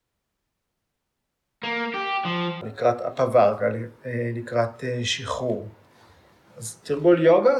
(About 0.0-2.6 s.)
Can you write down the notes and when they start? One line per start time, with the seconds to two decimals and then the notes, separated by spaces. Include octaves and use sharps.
1.64 A#3
1.94 G4
2.25 F3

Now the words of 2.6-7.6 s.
לקראת אפווארגה, אה, לקראת אה, שחרור. אז תרגול יוגה